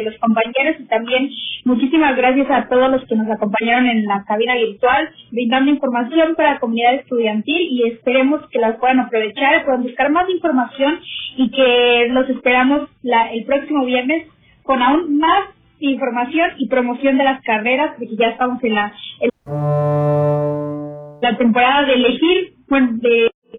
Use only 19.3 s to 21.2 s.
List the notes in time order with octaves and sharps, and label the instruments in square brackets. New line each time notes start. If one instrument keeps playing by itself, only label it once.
[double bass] D3 [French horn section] D4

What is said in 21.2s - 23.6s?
la temporada de elegir, bueno, de,